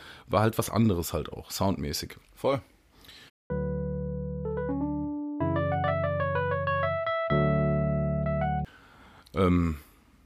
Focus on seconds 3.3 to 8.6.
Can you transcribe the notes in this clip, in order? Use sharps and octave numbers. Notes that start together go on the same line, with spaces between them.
D2 D3 F#3 B4
A4
B4
C#4
D4
F#2 C#3 E3 E4
D5
F#5
D5
E5
D5
C#5
B4
C#5
C#5
E5
E5
D2 D3 F#3 E5
E5
F#5